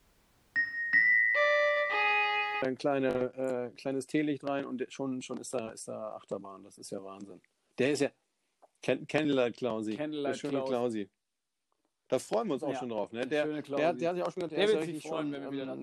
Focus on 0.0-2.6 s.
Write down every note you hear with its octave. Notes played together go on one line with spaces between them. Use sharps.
A#6
A#6 B6
D5
G#4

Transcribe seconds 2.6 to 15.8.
ein kleine, äh, kleines Teelicht rein und schon, schon ist da, ist da Achterbahn. Das ist ja Wahnsinn. Der ist ja Candlelight Klausi. Candlelight der schöne Klausi. Da freuen wir uns auch ja, schon drauf. Ne? Der, der, der, hat sich auch schon gesagt, der, der ist ja richtig freuen, schon ähm,